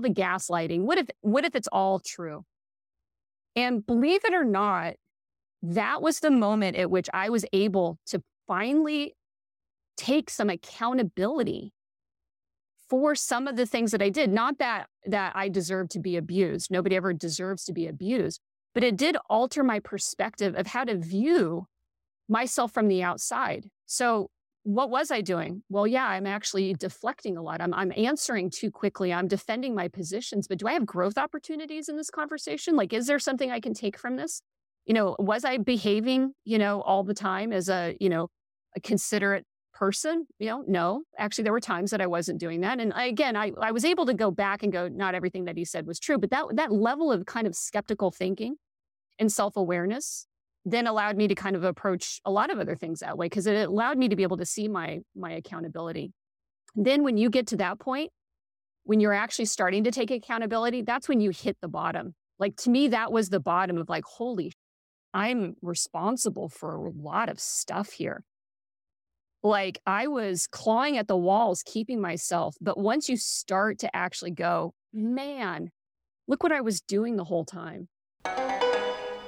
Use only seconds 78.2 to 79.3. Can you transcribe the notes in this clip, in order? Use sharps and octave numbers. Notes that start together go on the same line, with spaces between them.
F#3
C4
G3
B4
G#3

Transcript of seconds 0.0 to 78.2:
the gaslighting, what if, what if it's all true? And believe it or not, that was the moment at which I was able to finally take some accountability for some of the things that I did. Not that, that I deserve to be abused. Nobody ever deserves to be abused, but it did alter my perspective of how to view myself from the outside. So what was I doing? Well, yeah, I'm actually deflecting a lot. I'm, I'm answering too quickly. I'm defending my positions, but do I have growth opportunities in this conversation? Like, is there something I can take from this? You know, was I behaving, you know, all the time as a, you know, a considerate person? You know, no, actually, there were times that I wasn't doing that. And again, I, I was able to go back and go, not everything that he said was true, but that, that level of kind of skeptical thinking and self awareness then allowed me to kind of approach a lot of other things that way because it allowed me to be able to see my my accountability. Then when you get to that point, when you're actually starting to take accountability, that's when you hit the bottom. Like to me, that was the bottom of like, holy, I'm responsible for a lot of stuff here. Like I was clawing at the walls, keeping myself. But once you start to actually go, man, look what I was doing the whole time.